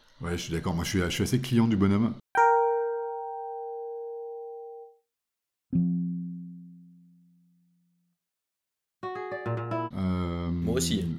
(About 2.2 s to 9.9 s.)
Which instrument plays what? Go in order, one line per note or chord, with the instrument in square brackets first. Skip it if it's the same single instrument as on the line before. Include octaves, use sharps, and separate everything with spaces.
[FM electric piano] A#4 G5
[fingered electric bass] F3 C4
[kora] F#4
G#4
D5
A#2
A#2
E4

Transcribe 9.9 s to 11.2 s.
Euh, moi aussi.